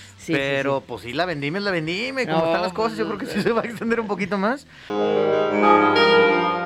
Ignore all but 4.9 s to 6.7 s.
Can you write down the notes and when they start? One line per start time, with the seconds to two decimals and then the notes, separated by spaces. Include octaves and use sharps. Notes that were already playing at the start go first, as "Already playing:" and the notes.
Already playing: G#2
4.98 D#3
5.14 G3
5.30 G#2
5.47 G#2
5.62 F3 G#4
5.79 G2
5.94 F3 A#4
6.10 G2
6.25 F3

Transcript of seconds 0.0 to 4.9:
Sí, pero sí, sí. pues sí, la vendime, la vendime. Como No, están las cosas, yo creo que sí se va a extender un poquito más.